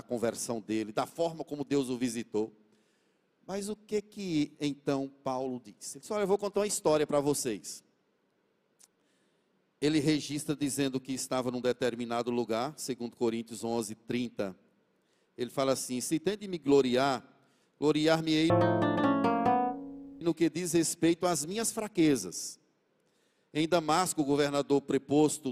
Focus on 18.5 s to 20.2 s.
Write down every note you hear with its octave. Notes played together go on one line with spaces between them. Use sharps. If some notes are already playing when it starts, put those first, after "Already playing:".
Already playing: A2 F3 A3
D#4
D4
D4
C#4
A#3
B3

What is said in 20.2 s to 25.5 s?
no que diz respeito às minhas fraquezas. Em Damasco, o governador preposto